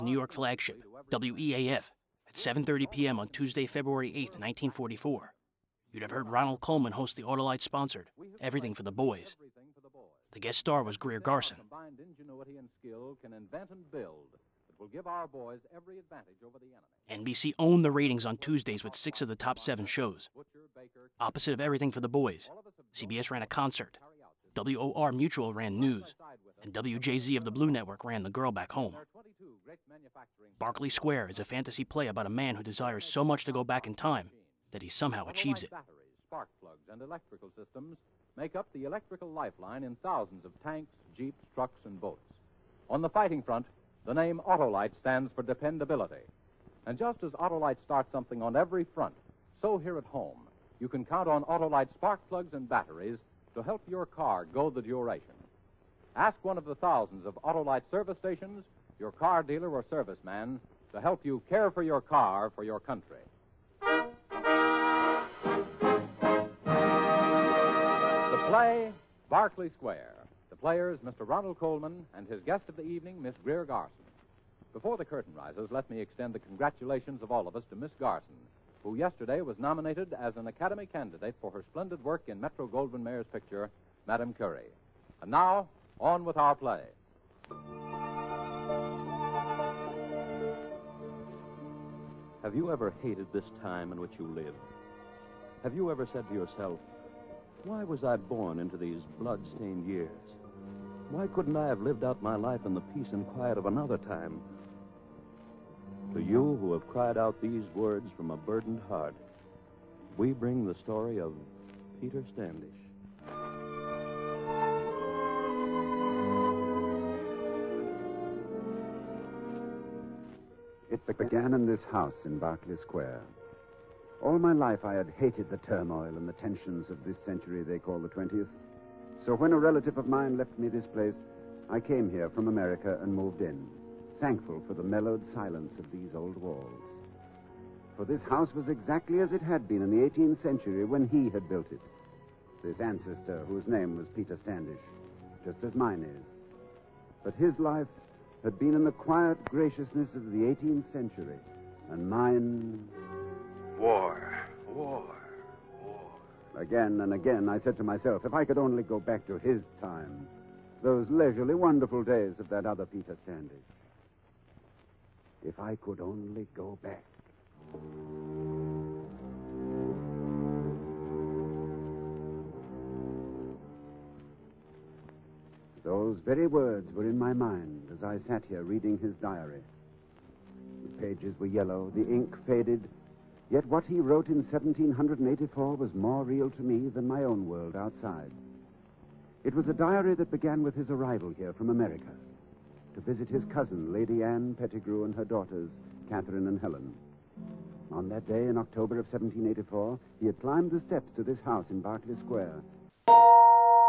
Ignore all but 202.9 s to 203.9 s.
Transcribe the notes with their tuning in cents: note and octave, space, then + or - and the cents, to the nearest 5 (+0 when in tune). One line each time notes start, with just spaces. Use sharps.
A#4 +40 F5 +0 A#5 +0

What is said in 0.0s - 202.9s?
New York flagship, WEAF, at 7:30 p.m. on Tuesday, February 8, 1944, you'd have heard Ronald Coleman host the Autolite sponsored Everything for the Boys. The guest star was Greer Garson. Combined ingenuity and skill can invent and build that will give our boys every advantage over the enemy. NBC owned the ratings on Tuesdays with six of the top seven shows. Opposite of Everything for the Boys, CBS ran a concert, WOR Mutual ran news, and WJZ of the Blue Network ran The Girl Back Home. There are 22 great manufacturing Barclay Square is a fantasy play about a man who desires so much to go back in time that he somehow achieves it. Spark plugs, and electrical systems make up the electrical lifeline in thousands of tanks, jeeps, trucks, and boats. On the fighting front, the name Autolite stands for dependability. And just as Autolite starts something on every front, so here at home, you can count on Autolite spark plugs and batteries to help your car go the duration. Ask one of the thousands of Autolite service stations, your car dealer or serviceman, to help you care for your car for your country. Play, Berkeley Square. The players, Mr. Ronald Coleman, and his guest of the evening, Miss Greer Garson. Before the curtain rises, let me extend the congratulations of all of us to Miss Garson, who yesterday was nominated as an Academy candidate for her splendid work in Metro Goldwyn Mayer's picture, Madame Curie. And now, on with our play. Have you ever hated this time in which you live? Have you ever said to yourself, why was I born into these blood-stained years? Why couldn't I have lived out my life in the peace and quiet of another time? To you who have cried out these words from a burdened heart, we bring the story of Peter Standish. It began in this house in Berkeley Square. All my life I had hated the turmoil and the tensions of this century they call the 20th. So when a relative of mine left me this place, I came here from America and moved in, thankful for the mellowed silence of these old walls. For this house was exactly as it had been in the 18th century when he had built it. This ancestor, whose name was Peter Standish, just as mine is. But his life had been in the quiet graciousness of the 18th century, and mine War, war, war. Again and again, I said to myself, if I could only go back to his time, those leisurely, wonderful days of that other Peter Standish. If I could only go back. Those very words were in my mind as I sat here reading his diary. The pages were yellow, the ink faded, Yet what he wrote in 1784 was more real to me than my own world outside. It was a diary that began with his arrival here from America to visit his cousin, Lady Anne Pettigrew, and her daughters, Catherine and Helen. On that day in October of 1784, he had climbed the steps to this house in Berkeley Square